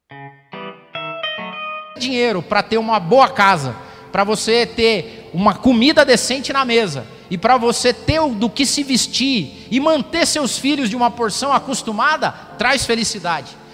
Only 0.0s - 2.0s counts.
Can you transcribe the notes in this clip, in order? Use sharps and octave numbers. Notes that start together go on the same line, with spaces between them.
C#3
E3 G3 B3
D#3 E5
D#5
F#3 A3
D#5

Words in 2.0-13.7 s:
dinheiro para ter uma boa casa, para você ter uma comida decente na mesa, e para você ter do que se vestir e manter seus filhos de uma porção acostumada, traz felicidade.